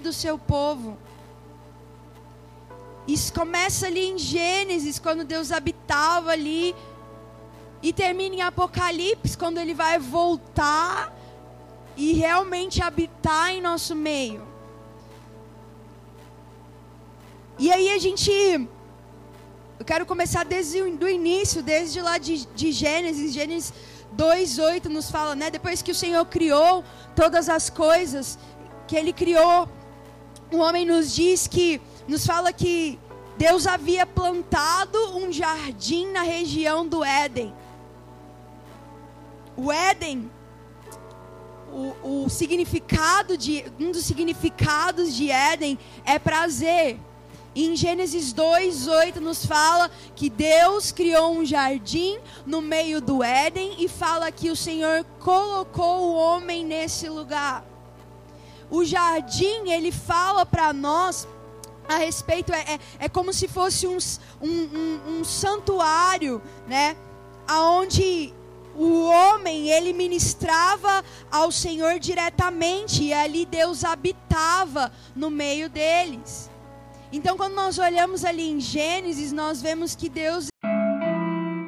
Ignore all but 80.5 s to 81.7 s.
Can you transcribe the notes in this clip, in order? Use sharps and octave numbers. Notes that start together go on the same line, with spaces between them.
G#3 C#4 E5
F3 E4